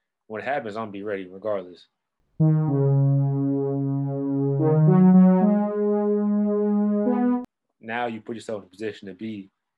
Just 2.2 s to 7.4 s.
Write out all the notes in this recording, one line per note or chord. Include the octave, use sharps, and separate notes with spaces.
D#3
C#3
D#3
F#3
F#3
G#3
B3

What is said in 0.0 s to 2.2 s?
when it happens, I'm gonna be ready regardless.